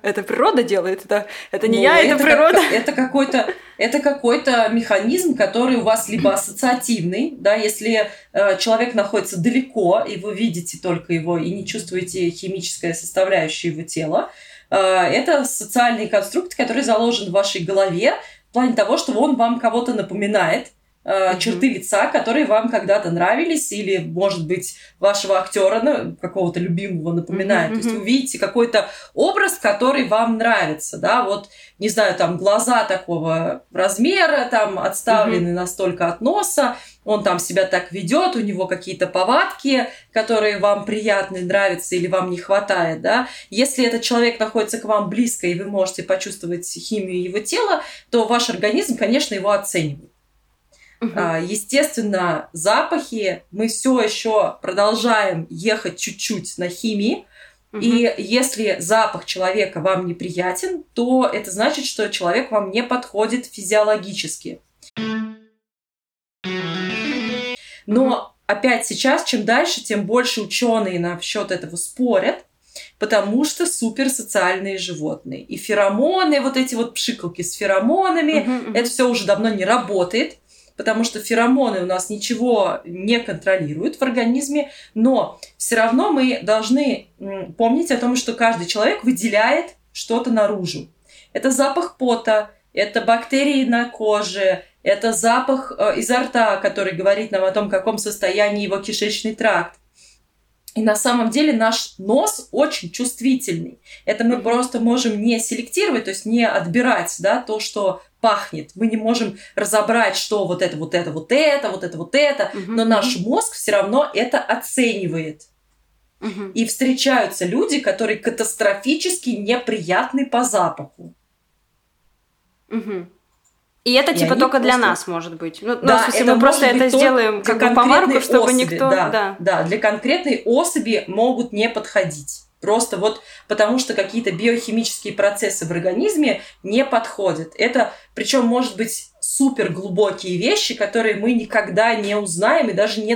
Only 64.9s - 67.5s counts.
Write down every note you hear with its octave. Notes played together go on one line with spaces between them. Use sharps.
A3
F#3
E3
F#3
A3
D4
B3
A3
B3